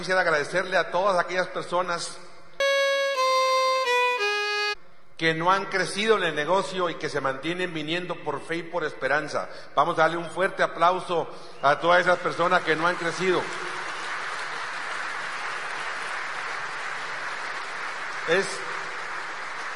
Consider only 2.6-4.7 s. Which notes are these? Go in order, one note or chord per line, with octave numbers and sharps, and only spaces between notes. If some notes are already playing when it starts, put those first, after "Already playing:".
Already playing: C#5
C5
B4
G#4